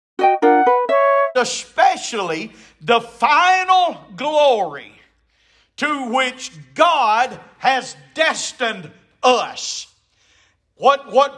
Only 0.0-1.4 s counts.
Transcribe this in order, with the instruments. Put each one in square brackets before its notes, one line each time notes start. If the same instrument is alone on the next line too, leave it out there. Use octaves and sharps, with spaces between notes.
[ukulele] F#4 D#5 G5
[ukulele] D4 F4 A#4 [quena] F#5
[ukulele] B4
[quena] C#5 [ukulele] E5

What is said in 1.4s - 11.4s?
especially the final glory to which God has destined us. What, what